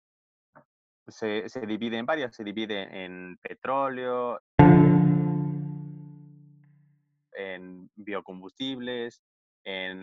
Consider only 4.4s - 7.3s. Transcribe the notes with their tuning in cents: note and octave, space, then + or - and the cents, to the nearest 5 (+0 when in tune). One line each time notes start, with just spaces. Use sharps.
D3 -20 F3 +0